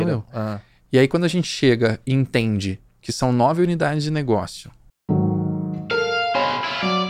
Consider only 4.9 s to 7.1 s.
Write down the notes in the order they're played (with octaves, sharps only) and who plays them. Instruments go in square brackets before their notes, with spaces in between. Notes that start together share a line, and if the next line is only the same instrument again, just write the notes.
[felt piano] G#2 D#3 F#3
[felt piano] A4 A#4 [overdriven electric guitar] F5
[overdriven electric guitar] B2 C5 [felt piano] C#5 G#5 B5
[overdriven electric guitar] E4 F4
[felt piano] F#3 [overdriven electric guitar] D5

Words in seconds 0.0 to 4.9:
flywheel. Ah. E aí, quando a gente chega e entende que são nove unidades de negócio